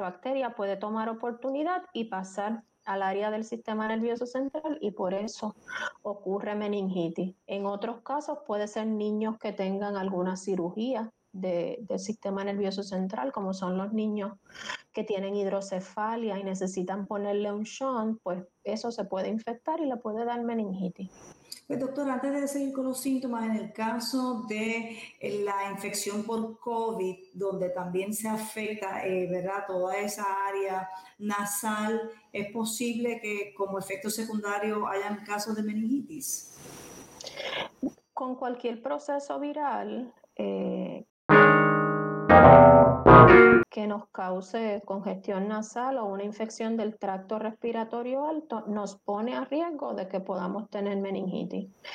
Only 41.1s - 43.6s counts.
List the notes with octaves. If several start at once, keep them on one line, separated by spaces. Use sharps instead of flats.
D#3 G#3 D4 C#5
F2 A#3 D#4
E2 C3
A#1 B2 D#3
A#3 F4 F#4 A#4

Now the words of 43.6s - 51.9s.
que nos cause congestión nasal o una infección del tracto respiratorio alto nos pone a riesgo de que podamos tener meningitis.